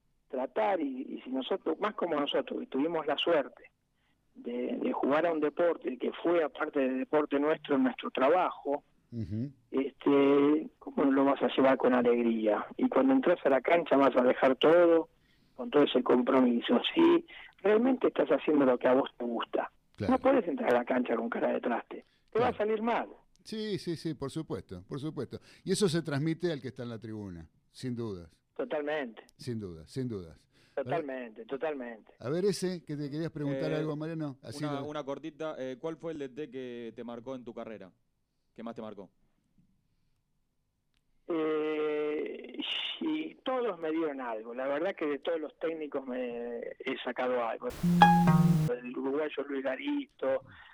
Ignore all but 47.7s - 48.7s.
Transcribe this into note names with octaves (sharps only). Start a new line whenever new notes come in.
F3
G#5
D#3